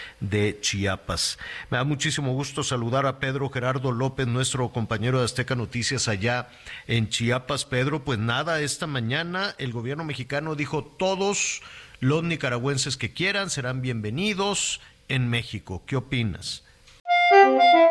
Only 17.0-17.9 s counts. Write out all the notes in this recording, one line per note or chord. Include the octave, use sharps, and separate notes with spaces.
F5
G4
C4
F5
E4